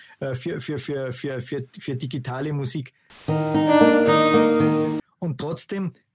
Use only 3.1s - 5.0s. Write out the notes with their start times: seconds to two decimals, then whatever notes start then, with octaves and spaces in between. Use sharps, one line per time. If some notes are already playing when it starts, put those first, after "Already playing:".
3.28 D#3
3.54 D#4
3.68 D4
3.81 A#3
4.07 D#3 D#4
4.34 A#3
4.60 D#3